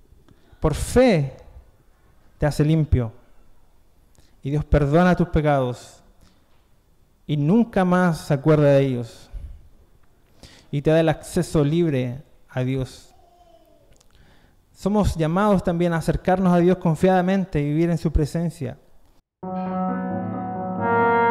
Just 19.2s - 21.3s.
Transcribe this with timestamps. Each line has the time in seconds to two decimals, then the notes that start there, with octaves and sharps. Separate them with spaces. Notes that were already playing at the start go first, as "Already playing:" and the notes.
19.43 F#3
19.66 F#3
19.88 B3
20.10 A2
20.33 B3
20.56 F#3
20.78 A2 A#3
21.00 B3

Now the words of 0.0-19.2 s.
por fe, te hace limpio. Y Dios perdona tus pecados y nunca más se acuerda de ellos y te da el acceso libre a Dios. Somos llamados también a acercarnos a Dios confiadamente y vivir en su presencia.